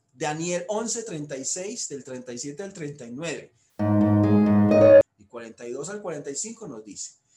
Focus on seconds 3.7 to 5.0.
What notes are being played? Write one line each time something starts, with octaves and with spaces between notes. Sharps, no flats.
G#2
G#2
G#3
G#2
G#2 D#5
C#5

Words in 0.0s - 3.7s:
Daniel 11:36, del 37 al 39